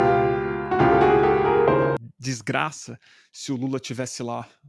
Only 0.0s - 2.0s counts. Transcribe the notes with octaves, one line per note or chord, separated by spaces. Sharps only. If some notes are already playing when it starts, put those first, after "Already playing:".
Already playing: C#2 B2 F4 G4
F#4
C#2 C#3 E3 F4 G4
A4
F#4 G#4
G4 A4
G#4 A#4
D#2 C#3 E3 A#4 C5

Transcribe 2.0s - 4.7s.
desgraça se o Lula tivesse lá.